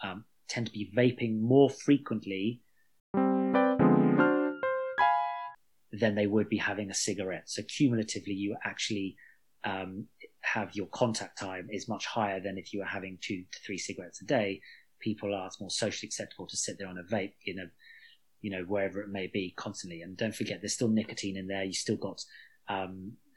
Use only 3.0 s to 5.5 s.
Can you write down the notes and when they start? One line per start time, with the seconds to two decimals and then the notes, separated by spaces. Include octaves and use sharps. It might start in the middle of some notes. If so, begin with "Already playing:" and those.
3.14 G3 C4
3.54 C4 B4 D5 G5
3.79 D3 F3 G#3 B3 C4
4.18 D4 F#4 C5 A5 F6
4.63 C5
4.98 F5 G#5 B5 G#6